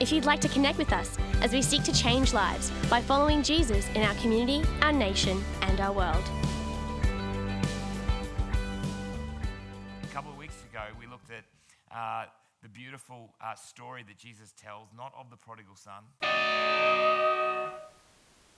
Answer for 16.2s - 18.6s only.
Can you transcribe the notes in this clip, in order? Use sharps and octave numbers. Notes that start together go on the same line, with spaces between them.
F#4 D5 D#5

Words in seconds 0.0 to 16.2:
if you'd like to connect with us as we seek to change lives by following Jesus in our community, our nation, and our world. A couple of weeks ago, we looked at uh, the beautiful uh, story that Jesus tells, not of the prodigal son,